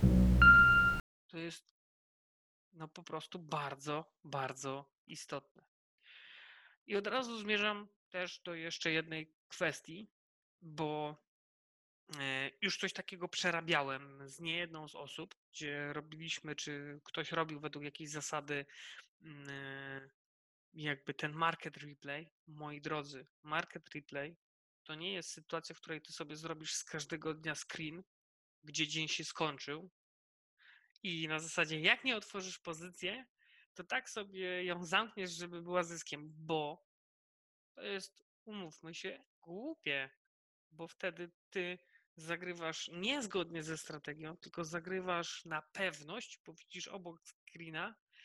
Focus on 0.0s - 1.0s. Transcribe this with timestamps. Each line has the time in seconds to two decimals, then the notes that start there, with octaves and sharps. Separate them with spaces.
0.03 B1
0.42 F6